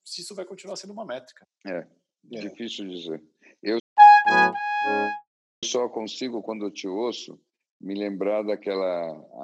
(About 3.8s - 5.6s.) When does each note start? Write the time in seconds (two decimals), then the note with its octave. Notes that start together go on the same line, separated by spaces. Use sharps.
3.98 G#5
4.26 A2 F#3 B3 G#5
4.55 G#5
4.84 G#2 G#3 C#4